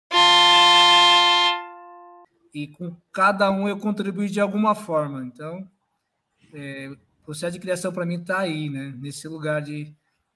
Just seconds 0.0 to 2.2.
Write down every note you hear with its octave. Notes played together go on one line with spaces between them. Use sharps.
F4 A5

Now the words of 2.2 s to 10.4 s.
e com cada um eu contribuo de alguma forma. Então, é, o processo de criação para mim está aí, né? Nesse lugar de,